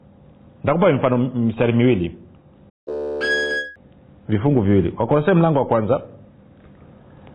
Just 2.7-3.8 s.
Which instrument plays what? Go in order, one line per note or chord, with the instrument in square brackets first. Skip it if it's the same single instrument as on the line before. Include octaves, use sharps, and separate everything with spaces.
[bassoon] D2
[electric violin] G#6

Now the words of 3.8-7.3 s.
vifungu viwili. Wakolosai mlango wa kwanza.